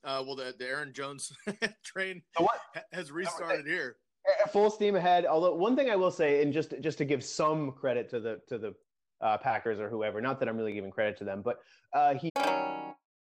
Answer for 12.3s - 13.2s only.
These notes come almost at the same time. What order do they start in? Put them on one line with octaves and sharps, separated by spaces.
C#4 G3 D#3 F#3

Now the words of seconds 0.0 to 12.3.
Uh, well, the, the Aaron Jones train So has restarted here. Full steam ahead. Although one thing I will say, and just just to give some credit to the to the uh, Packers or whoever, not that I'm really giving credit to them, but uh, he